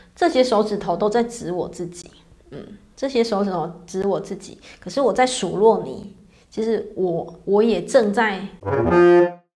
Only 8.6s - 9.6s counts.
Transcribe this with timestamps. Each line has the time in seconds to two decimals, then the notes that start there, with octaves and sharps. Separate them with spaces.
8.63 G2
8.70 C#3
8.76 A#2
8.83 E2
8.89 F3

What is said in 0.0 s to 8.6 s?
这些手指头都在指我自己，嗯。”这些手指头指我自己，可是我在数落你。其实我我也正在